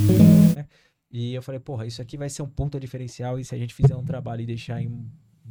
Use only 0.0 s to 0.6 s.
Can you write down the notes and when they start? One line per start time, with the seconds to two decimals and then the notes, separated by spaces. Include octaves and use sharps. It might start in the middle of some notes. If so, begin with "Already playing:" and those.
Already playing: G#2
0.09 F#3
0.19 E3 G#3